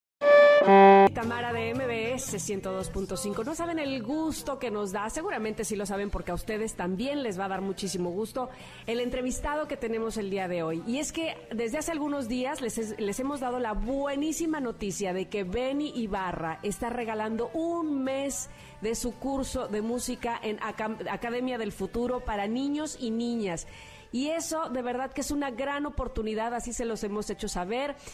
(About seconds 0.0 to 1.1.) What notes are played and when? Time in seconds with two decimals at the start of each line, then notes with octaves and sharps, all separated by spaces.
0.24 D5
0.65 G3